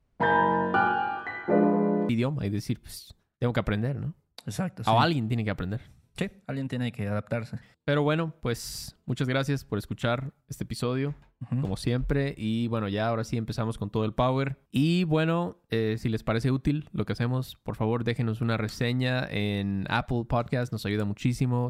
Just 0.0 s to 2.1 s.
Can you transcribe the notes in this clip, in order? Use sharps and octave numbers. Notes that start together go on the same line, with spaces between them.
F#1 G#5 A#5 B5 G6 A6
G5 G#5 D6 F6 F#6
B6
F3 G#3 D4 F4 B4